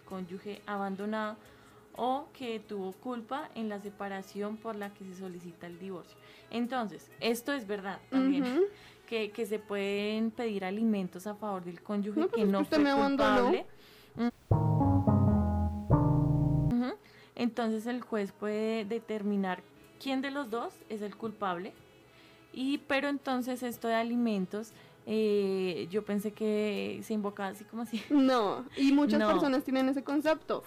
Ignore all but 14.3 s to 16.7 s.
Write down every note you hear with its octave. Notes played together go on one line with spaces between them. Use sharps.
A2 D#3
D#1 G2 C#4
G2 C3 G#3
E2 G#3
D1 C3 D#3 D4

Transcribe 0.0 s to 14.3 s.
cónyuge abandonado o que tuvo culpa en la separación por la que se solicita el divorcio. Entonces, esto es verdad también, que, que, se pueden pedir alimentos a favor del cónyuge que pues, no fue culpable.